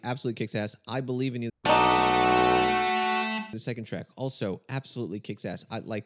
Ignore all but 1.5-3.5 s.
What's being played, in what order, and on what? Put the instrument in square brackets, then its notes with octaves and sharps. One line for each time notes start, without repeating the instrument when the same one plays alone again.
[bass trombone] B1 [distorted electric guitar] A3 A4 [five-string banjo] D4 D#4 [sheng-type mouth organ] F#4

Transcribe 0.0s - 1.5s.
Absolutely kicks ass. I believe in you.